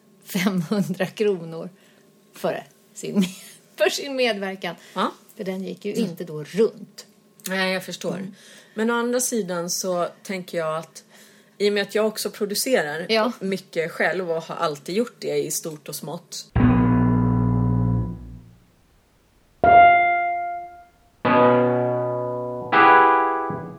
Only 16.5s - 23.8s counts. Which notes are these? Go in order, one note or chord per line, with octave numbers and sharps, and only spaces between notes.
A#1 B3
F5
B2 B3 C#4
E4 G4 G#4 B4 F#5